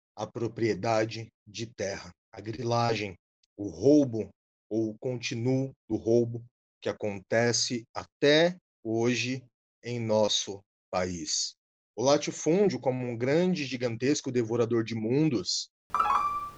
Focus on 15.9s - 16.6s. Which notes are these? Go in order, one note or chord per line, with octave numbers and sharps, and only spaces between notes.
D6
E6
G#5
C#6
D6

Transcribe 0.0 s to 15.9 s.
a propriedade de terra, a grilagem, o roubo ou o continuo do roubo que acontece até hoje em nosso país. O latifúndio, como um grande, gigantesco devorador de mundos,